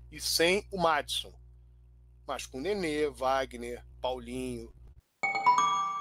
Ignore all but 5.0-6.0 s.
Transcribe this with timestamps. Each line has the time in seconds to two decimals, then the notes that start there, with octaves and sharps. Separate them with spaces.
5.23 G5
5.35 G5
5.46 B5
5.58 D6